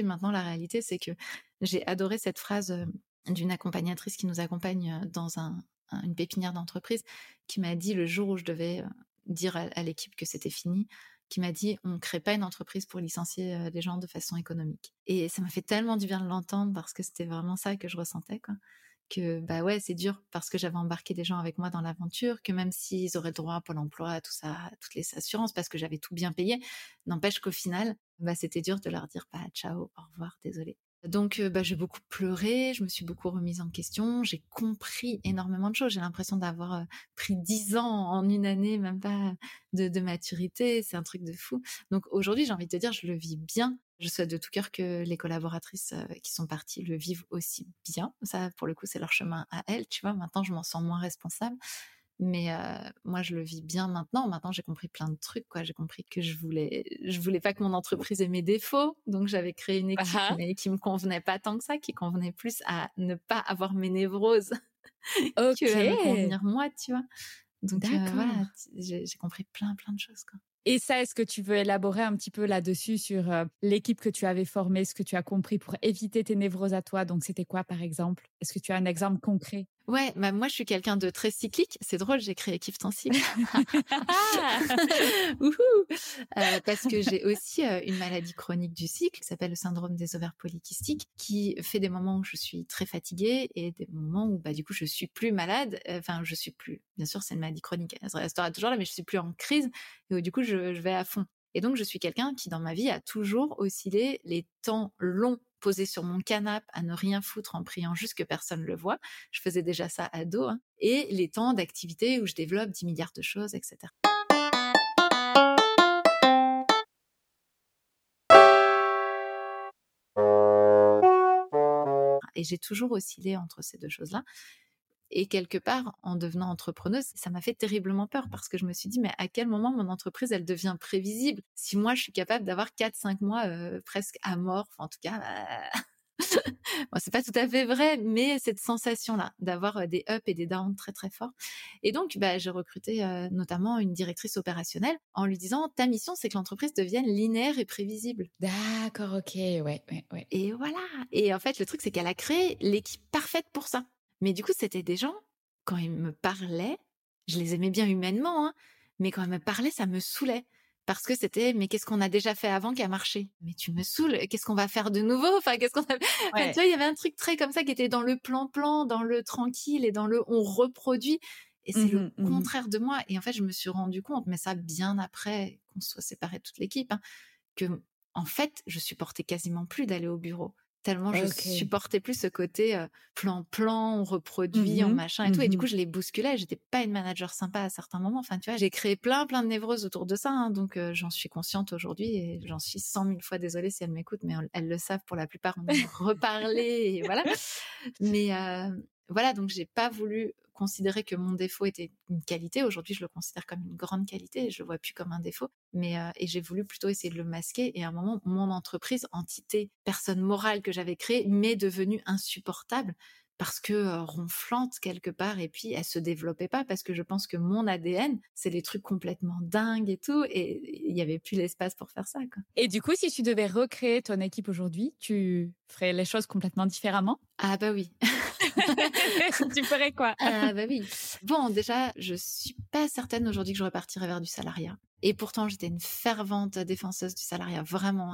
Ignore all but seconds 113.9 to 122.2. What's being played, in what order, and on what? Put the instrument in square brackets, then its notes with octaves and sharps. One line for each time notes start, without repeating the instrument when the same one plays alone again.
[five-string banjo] G#4
D4
B3
A5
F4
B3
C#4
A4
F4
E5
C4
A4
[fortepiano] G4 C#5 E5
[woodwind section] G#2
F#4
D3
C#3